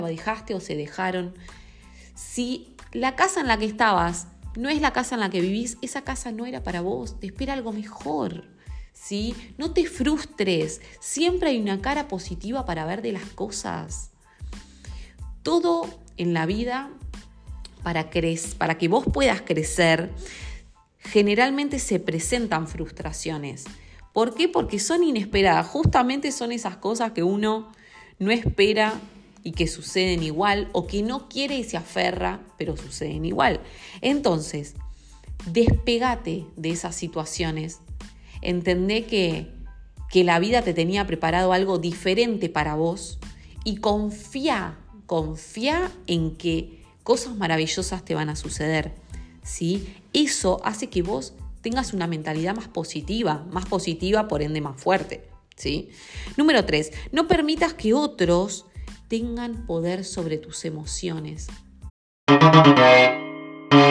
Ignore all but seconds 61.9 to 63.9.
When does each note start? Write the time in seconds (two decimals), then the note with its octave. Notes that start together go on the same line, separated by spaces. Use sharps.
62.28 C#3
62.41 D#3
62.53 D#3
62.64 C#3
62.76 B2
63.71 C#3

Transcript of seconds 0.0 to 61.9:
dejaste o se dejaron. Si la casa en la que estabas no es la casa en la que vivís, esa casa no era para vos, te espera algo mejor. ¿Sí? No te frustres, siempre hay una cara positiva para ver de las cosas. Todo en la vida, para, que vos puedas crecer, generalmente se presentan frustraciones. ¿Por qué? Porque son inesperadas. Justamente son esas cosas que uno no espera y que suceden igual o que no quiere y se aferra, pero suceden igual. Entonces, despegate de esas situaciones. Entendé que, que la vida te tenía preparado algo diferente para vos y confía, confía en que cosas maravillosas te van a suceder. ¿sí? Eso hace que vos tengas una mentalidad más positiva, más positiva, por ende más fuerte. ¿sí? Número tres, no permitas que otros tengan poder sobre tus emociones.